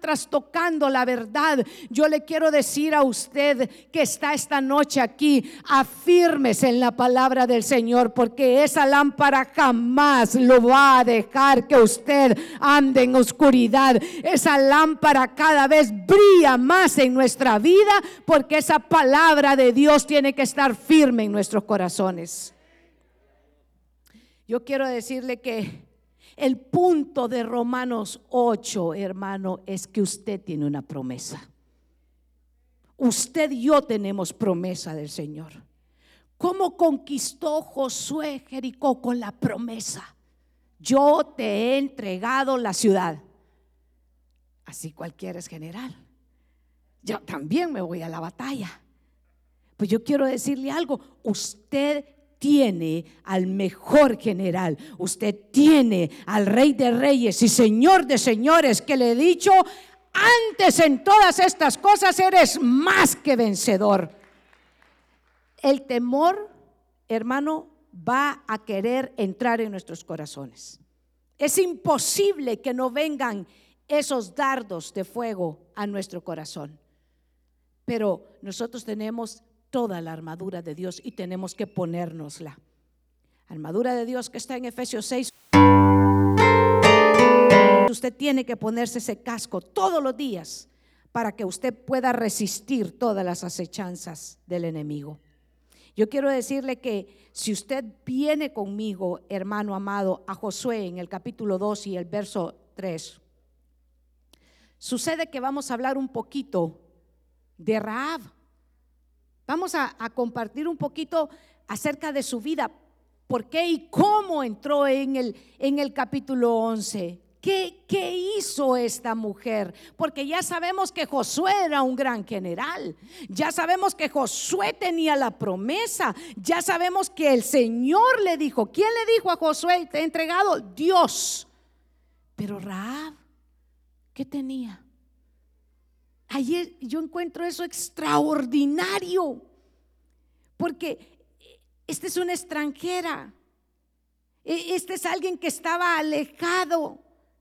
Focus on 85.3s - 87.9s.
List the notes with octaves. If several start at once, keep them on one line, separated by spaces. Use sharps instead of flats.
G2
A4 A#4 C5
A3 G#4 D5 D#5 A#5
B3 D5
G3 G#3